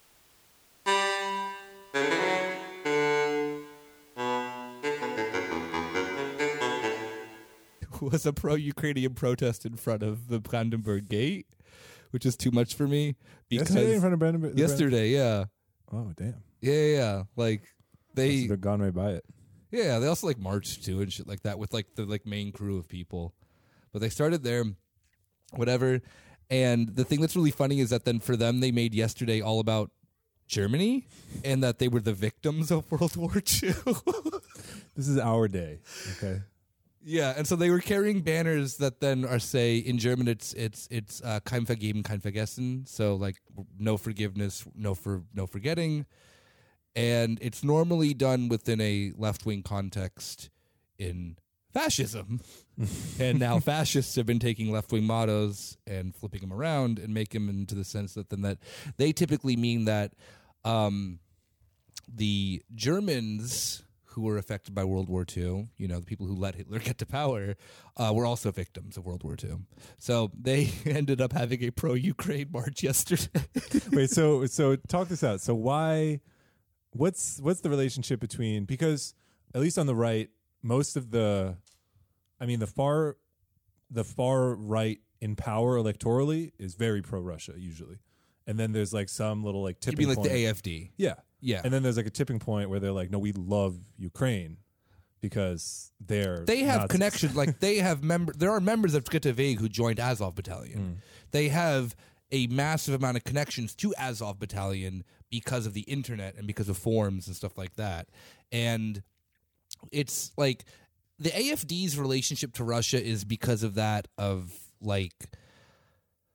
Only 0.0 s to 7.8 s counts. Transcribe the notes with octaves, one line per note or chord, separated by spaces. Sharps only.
G3
C#3
D3
E3
F#3
D3
B2
D3
B2
A2
F#2
E2
E2
F#2
C#3
D3
B2
A2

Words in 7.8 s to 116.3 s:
was a pro-Ukrainian protest in front of the Brandenburg Gate, which is too much for me. Because Yesterday in front of Brandon. yesterday, yeah, Oh, damn. yeah, yeah, like they, They've gone right by it. yeah, they also like marched too and shit like that with like the like main crew of people. But they started there, whatever. And the thing that's really funny is that then for them they made yesterday all about Germany and that they were the victims of World War II. This is our day. Okay. Yeah, and so they were carrying banners that then are say in German it's it's it's uh, kein vergeben, kein vergessen. So like no forgiveness, no for no forgetting. And it's normally done within a left wing context in fascism. and now fascists have been taking left wing mottos and flipping them around and make them into the sense that then that they typically mean that um, the Germans who were affected by World War II, you know, the people who let Hitler get to power, uh, were also victims of World War II. So they ended up having a pro Ukraine march yesterday. Wait, so so talk this out. So why what's what's the relationship between because at least on the right, most of the I mean the far the far right in power electorally is very pro Russia usually. And then there's like some little like you tipping mean like point. the AFD? Yeah. Yeah. And then there's like a tipping point where they're like, no, we love Ukraine because they're They have Nazis. connections. Like they have member. There are members of Dritte who joined Azov Battalion. Mm. They have a massive amount of connections to Azov Battalion because of the internet and because of forums and stuff like that. And it's like the AFD's relationship to Russia is because of that of like